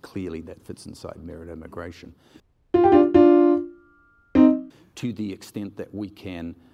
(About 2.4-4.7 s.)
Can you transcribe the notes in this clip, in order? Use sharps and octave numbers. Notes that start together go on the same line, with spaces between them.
F4
G4
D4 F4
D4 F4
C4 D#4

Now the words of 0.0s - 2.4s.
Clearly, that fits inside merit immigration.